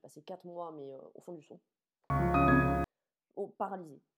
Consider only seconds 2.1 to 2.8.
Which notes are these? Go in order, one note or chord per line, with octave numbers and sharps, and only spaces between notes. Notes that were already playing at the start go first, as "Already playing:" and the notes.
Already playing: C#2 C#6
F3
C#3 D#6
C#2 G#6